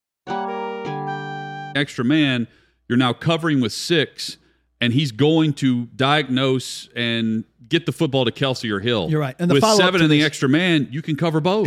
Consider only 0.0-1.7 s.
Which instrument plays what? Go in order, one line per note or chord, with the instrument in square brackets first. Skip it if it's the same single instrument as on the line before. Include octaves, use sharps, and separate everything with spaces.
[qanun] G3 A#3 C#5 [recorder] F#5
[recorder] A#4
[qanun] D3 G3 G#5
[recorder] G5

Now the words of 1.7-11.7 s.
extra man, you're now covering with six, and he's going to diagnose and get the football to Kelce or Hill. You're right. And the with seven and the extra man, you can cover both.